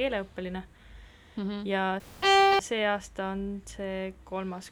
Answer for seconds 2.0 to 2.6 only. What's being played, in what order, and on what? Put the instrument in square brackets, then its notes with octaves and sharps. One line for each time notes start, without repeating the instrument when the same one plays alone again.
[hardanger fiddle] G4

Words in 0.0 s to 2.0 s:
keeleõppeline mm. -hmm. ja